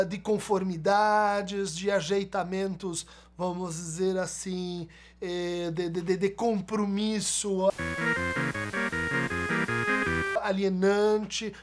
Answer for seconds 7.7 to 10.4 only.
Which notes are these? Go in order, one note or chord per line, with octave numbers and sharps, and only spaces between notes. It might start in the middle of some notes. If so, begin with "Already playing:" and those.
E2 C#5
E3 A#3
A#4
F2 C5
C#3 E3 A#3
G#2 C#5
G3 A#3 C#5
E2 A#4
C#3 F3 A#3
F2 G#4
E3 G3 A#3
A#2 G#4
G#3 C4
G#4
E2 G4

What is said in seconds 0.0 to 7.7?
de conformidades, de ajeitamentos, vamos dizer assim, eh, de, de, de compromisso